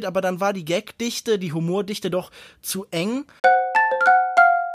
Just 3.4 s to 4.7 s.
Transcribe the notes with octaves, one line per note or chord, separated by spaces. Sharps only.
C5 F#5 F#6
A5 A6
C5
F6
F#5 F#6
F5 F#5 F6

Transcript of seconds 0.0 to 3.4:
aber dann war die Gagdichte, die Humordichte doch zu eng.